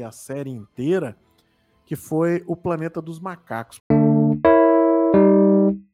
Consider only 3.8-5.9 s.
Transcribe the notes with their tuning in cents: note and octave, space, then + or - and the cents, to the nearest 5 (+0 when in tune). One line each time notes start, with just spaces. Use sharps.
D3 +0 A3 +30 D4 +0
E4 +0 A#4 +0 C#5 +0
G3 +0 D#4 +15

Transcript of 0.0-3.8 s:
E a série inteira, que foi o Planeta dos Macacos.